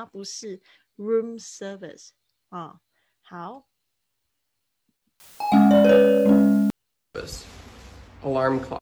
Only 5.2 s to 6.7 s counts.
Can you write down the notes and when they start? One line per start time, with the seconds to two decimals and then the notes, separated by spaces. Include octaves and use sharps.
5.40 G#5
5.52 G#3 C#4 F#5
5.71 D5
5.84 B4
5.89 C#5
6.26 G#3 C#4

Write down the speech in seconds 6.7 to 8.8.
，Alarm clock.